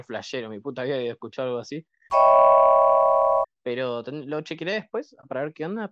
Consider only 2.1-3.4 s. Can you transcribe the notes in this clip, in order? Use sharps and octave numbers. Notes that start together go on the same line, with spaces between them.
C#5 D#5 E5 G5 B5 C#6